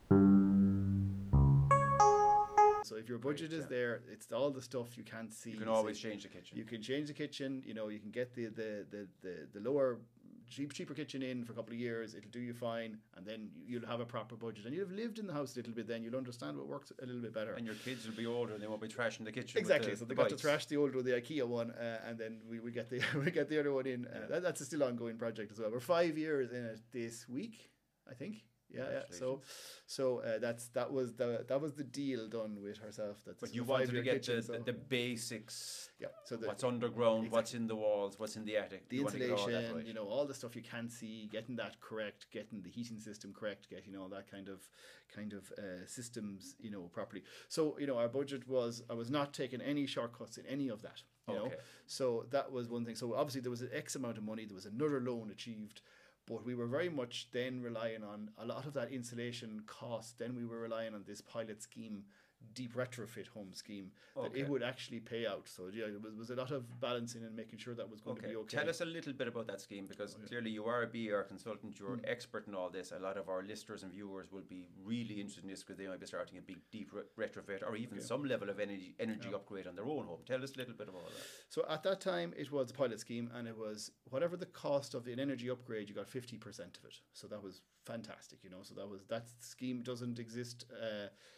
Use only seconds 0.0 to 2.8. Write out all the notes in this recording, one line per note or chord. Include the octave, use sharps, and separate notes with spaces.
G2
C#2
C#5
G#4
G#4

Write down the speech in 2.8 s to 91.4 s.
So if your budget is yeah. there, it's all the stuff you can't see. You can So always change the kitchen. you can change the kitchen. You know, you can get the the the the, the lower cheap cheaper kitchen in for a couple of years. It'll do you fine, and then you- you'll have a proper budget. And you'll have lived in the house a little bit. Then you'll understand what works a little bit better. and your kids will be older and they won't be trashing the kitchen. Exactly. the- so the they got to bites. trash the old one, the IKEA one, uh, and then we, we get the we get the other one in. Uh, that, that's a still ongoing project as well. We're five years in it this week, I think. Yeah, yeah. So, so uh, that's that was the that was the deal done with herself. That this But you wanted to get kitchen, the, so- the, basics. yeah. So the, what's underground, what's in the walls, what's in the attic. the You want to all insulation, right. you know, all the stuff you can't see, getting that correct, getting the heating system correct, getting all that kind of kind of uh, systems, you know, properly. So, you know, our budget was I was not taking any shortcuts in any of that. You know, Okay. so that was one thing. So obviously there was an X amount of money. There was another loan achieved. But we were very much then relying on a lot of that insulation cost. Then we were relying on this pilot scheme, deep retrofit home scheme, that Okay. it would actually pay out. So yeah, it was, was a lot of balancing and making sure that was going to be okay. Tell us a little bit about that scheme because clearly you are a BER consultant, you're an expert in all this. A lot of our listeners and viewers will be really interested in this because they might be starting a big deep re- retrofit or even some level of energy energy upgrade on their own home. Tell us a little bit about all that. So at that time, it was a pilot scheme, and it was whatever the cost of an energy upgrade, you got fifty percent of it. So that was fantastic, you know. So that was that scheme doesn't exist uh,